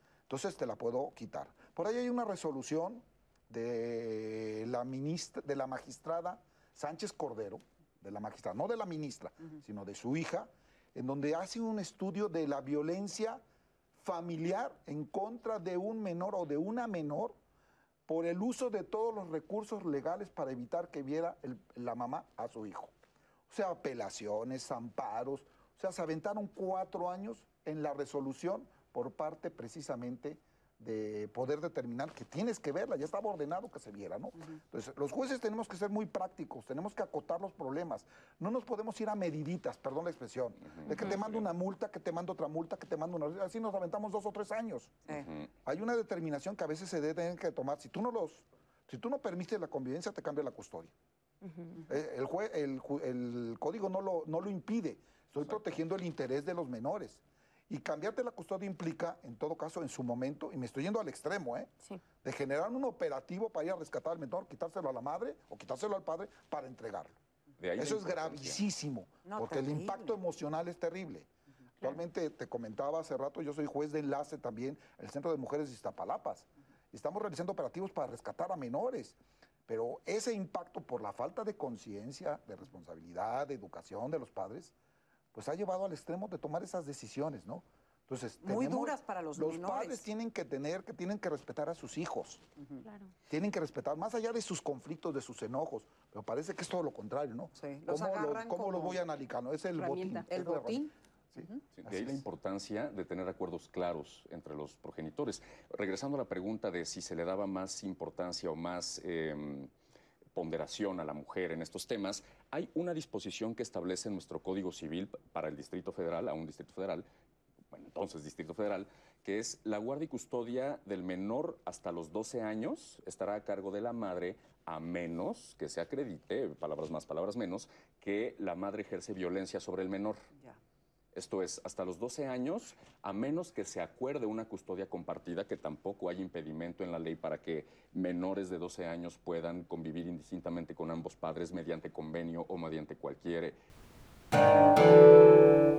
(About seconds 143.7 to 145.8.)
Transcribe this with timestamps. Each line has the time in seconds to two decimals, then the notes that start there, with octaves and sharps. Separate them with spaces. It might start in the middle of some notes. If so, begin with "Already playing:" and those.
144.32 G#2 D#3 D4
144.76 D3 E3 F#3 D4 A4 B4